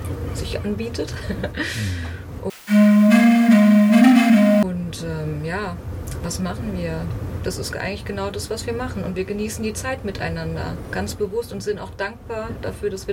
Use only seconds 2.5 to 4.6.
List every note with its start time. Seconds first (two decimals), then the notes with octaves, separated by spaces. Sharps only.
2.69 G#3
3.10 A#3
3.50 G#3
3.91 A#3
4.02 C4
4.15 A#3
4.32 G#3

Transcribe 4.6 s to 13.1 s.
Und ähm, ja, was machen wir? Das ist eigentlich genau das, was wir machen. Und wir genießen die Zeit miteinander ganz bewusst und sind auch dankbar dafür, dass wir